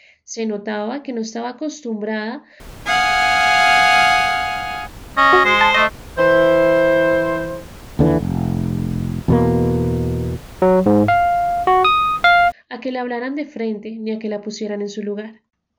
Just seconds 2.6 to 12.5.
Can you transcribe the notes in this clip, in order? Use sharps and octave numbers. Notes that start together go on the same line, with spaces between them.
F5 F#5 G#5 D#6 F6
C#4 D#5
F#4
G#3 C5
A5
A3 D#5
E3 E4 C5
D#2 D3 E3
F1
E2 B2 A#3
F#3
G#2
F5
F#4
D#6
F5